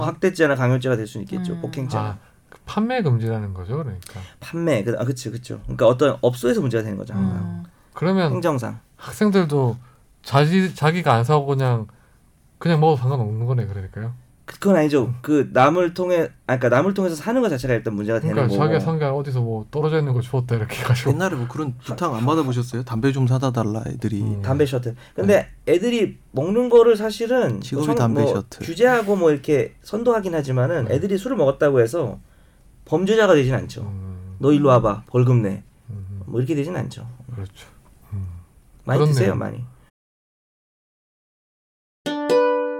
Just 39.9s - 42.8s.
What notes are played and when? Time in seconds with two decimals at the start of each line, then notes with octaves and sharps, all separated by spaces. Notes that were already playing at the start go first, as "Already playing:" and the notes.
42.06 D4
42.30 B4